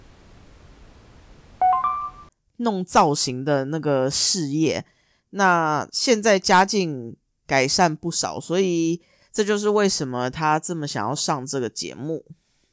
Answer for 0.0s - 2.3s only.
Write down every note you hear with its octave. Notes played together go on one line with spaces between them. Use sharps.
F#5
C6
D6